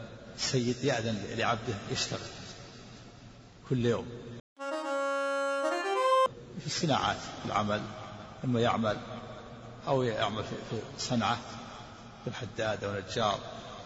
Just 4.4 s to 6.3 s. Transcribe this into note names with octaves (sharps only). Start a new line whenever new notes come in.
C#4
D#4
C#4
D#4
F4
G4
C5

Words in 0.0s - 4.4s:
السيد يأذن لعبده يشتغل كل يوم